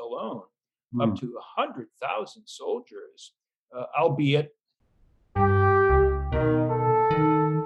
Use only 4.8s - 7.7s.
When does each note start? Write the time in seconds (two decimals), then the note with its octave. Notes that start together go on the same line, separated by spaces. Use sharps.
5.36 G2 G4
5.90 C#2
6.32 B2 D#3
6.70 A4
7.11 D#3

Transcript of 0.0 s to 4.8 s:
alone, mm. up hmm. to 100,000 soldiers, uh, albeit